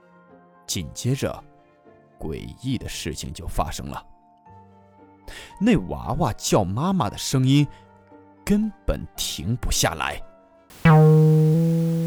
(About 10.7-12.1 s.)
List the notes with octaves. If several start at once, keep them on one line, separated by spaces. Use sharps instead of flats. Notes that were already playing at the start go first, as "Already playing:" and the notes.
E3
D#3
E3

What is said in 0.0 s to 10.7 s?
紧接着，诡异的事情就发生了。那娃娃叫妈妈的声音。根本停不下来，